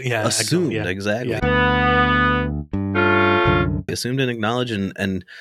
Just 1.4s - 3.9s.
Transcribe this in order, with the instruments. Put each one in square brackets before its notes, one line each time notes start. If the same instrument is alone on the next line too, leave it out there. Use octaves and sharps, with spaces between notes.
[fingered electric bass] D2 [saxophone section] B3
[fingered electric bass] G2
[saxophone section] A3 C#4 F4
[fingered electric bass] C2 F#2 D3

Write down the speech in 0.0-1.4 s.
Yeah. assumed yeah. exactly Yeah.